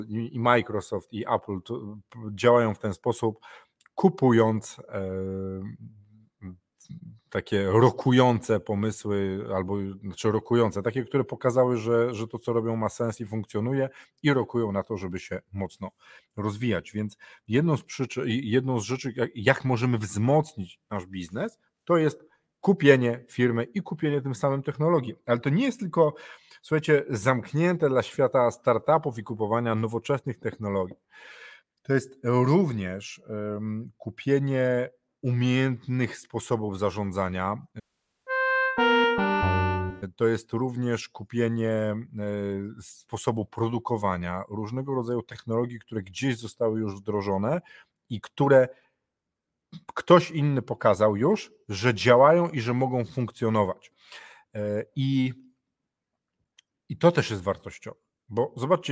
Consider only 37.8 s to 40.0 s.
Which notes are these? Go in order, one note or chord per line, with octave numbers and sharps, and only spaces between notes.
C5
B3 A#4
G3 D4
F#2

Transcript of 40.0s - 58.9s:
To jest również kupienie e, sposobu produkowania różnego rodzaju technologii, które gdzieś zostały już wdrożone i które ktoś inny pokazał już, że działają i że mogą funkcjonować. E, I, i to też jest wartościowe. Bo zobaczcie,